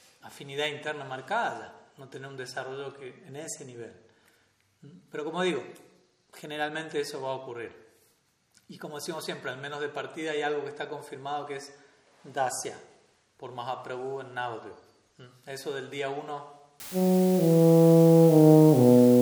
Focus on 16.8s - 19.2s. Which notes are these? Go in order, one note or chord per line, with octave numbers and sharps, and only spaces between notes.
F#3
E3
D#3
B2